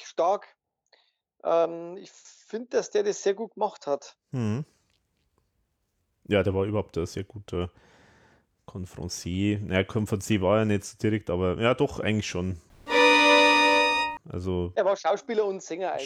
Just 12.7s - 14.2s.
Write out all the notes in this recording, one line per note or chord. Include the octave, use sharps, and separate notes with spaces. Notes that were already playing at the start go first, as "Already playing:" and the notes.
D4 B4 D5 A#5 D#6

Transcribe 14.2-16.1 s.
Also Er war Schauspieler und Sänger eigentlich.